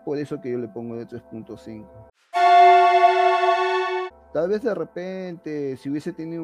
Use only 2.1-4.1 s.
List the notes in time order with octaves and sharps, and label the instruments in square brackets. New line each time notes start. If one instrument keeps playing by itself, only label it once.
[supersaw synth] F#4 A5 C#6 [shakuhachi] F5